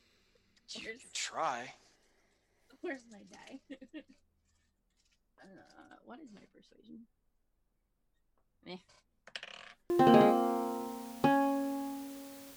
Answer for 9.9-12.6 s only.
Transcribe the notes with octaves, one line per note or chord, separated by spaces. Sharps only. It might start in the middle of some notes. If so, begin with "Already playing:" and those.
Already playing: F4
C4
A#3
G#3
A#3
C#4